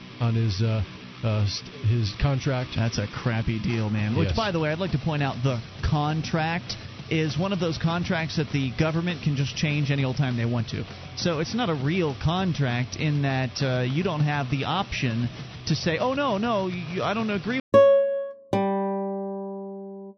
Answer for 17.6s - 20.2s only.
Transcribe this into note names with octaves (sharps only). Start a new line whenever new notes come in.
C#5
G3